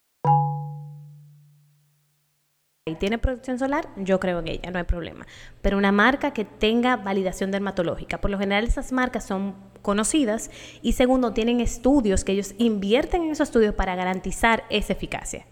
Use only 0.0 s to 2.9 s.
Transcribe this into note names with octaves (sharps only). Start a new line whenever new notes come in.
D3 G#5